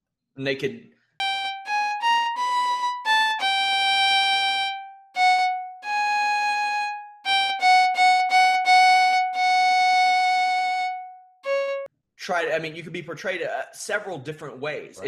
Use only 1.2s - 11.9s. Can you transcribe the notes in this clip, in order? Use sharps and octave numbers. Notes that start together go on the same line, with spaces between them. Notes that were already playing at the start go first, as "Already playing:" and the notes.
Already playing: G5
G#5
A#5
B5
A5
G5
F#5
G#5
G5
F#5
F#5
F#5
F#5
F#5
C#5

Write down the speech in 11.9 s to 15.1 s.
try to i mean you could be portrayed uh, several different ways Right.